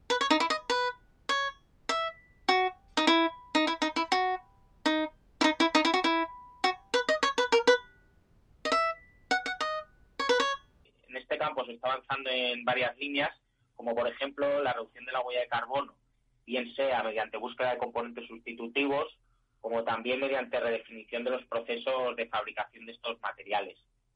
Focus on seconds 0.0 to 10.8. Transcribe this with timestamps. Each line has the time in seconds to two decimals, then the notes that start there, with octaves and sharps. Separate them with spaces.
0.10 B4
0.21 C#5
0.30 D#4
0.40 E4
0.50 D#5
0.70 B4
1.29 C#5
1.89 E5
2.49 F#4
2.97 D#4
3.07 E4
3.55 D#4
3.67 E4
3.82 D#4
3.96 E4
4.12 F#4
4.86 D#4
5.41 E4
5.44 D#4
5.60 E4
5.75 D#4
5.85 E4
5.94 F#4
6.04 E4
6.64 F#4
6.94 B4
7.09 D#5
7.23 C#5
7.38 B4
7.52 A#4
7.67 B4
8.65 D#5
8.72 E5
9.31 F#5
9.46 F#5
9.61 D#5
10.19 C#5
10.29 B4
10.40 C#5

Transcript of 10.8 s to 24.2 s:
En este campo se está avanzando en varias líneas como por ejemplo la reducción de la huella de carbono, bien sea mediante búsqueda de componentes sustitutivos, como también mediante redefinición de los procesos de fabricación de estos materiales.